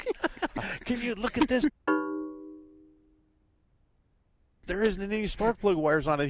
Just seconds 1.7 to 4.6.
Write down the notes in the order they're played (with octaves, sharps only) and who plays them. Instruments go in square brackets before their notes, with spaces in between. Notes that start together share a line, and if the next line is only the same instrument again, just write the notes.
[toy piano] D#4 G4 B4 C#5 B5 C#6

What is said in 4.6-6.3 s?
There isn't any spark plug wires on it.